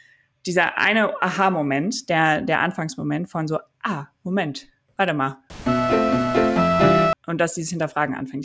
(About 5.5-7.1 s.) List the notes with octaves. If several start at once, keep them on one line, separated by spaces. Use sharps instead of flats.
B2 E5
A3 C4 F4
B2
A3 C4 F4
F2 E5
E3 G3 D4 F4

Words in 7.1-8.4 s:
Und dass dieses Hinterfragen anfängt.